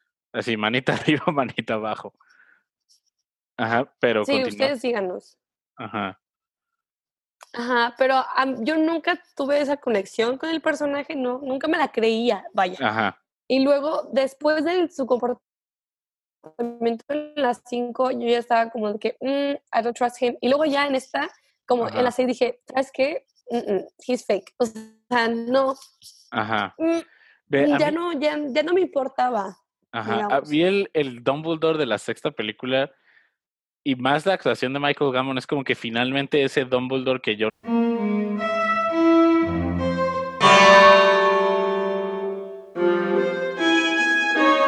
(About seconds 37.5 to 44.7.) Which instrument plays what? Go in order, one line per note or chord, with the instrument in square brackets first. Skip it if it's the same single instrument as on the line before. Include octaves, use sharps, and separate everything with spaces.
[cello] A#3
G#3
E5
E4
F2
C5
[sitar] F#3 G3 A3
[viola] F3 G3
C5
E4 G#5
G#5
D#4 C#5